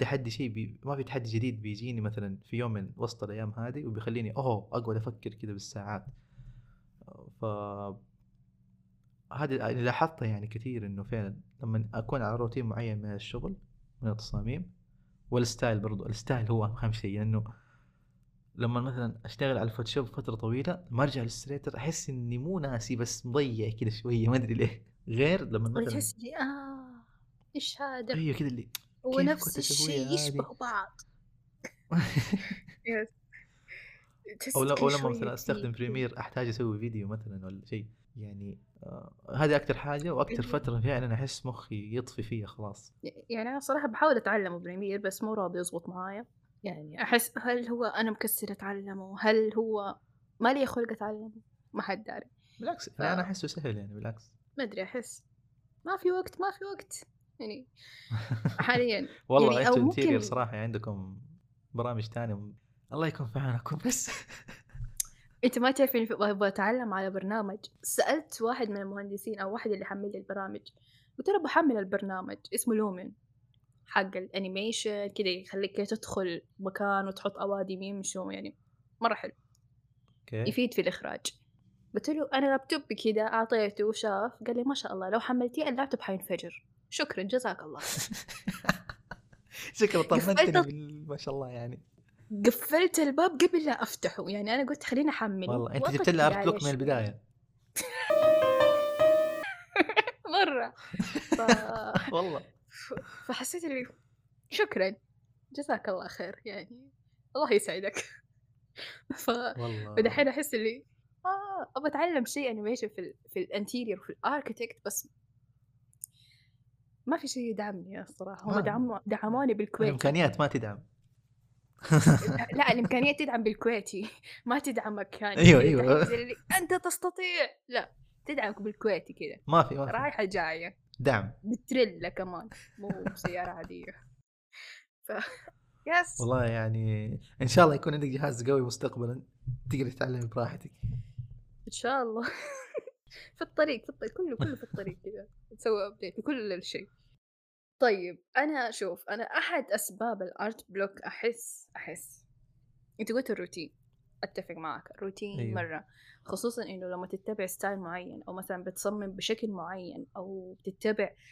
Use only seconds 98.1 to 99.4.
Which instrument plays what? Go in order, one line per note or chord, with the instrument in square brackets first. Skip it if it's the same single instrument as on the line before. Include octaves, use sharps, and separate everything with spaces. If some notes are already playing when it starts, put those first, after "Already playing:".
Already playing: [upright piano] D5 D#5
D#5
C5
D5
D#5